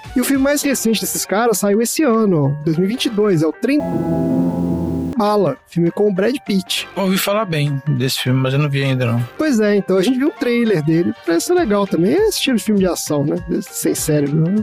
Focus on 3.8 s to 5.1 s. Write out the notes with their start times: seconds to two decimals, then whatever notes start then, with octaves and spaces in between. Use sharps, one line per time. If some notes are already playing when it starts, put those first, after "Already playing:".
Already playing: F2 E5 G#5
3.92 E3
4.11 C3
4.30 F2
4.49 F2
4.68 E3
4.86 C3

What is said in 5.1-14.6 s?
Bala, filme com o Brad Pitt. Ouvi falar bem desse filme, mas eu não vi ainda não. Pois é, então a gente viu o trailer dele, parece legal também. É esse estilo de filme de ação, né? Sem cérebro, né?